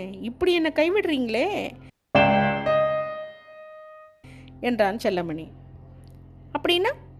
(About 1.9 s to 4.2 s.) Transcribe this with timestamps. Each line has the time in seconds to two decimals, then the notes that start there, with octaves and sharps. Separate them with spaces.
2.15 C#2 D5 G5 C7 E7 G7
2.66 D#5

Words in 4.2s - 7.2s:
என்றான் செல்லமணி. அப்படின்னா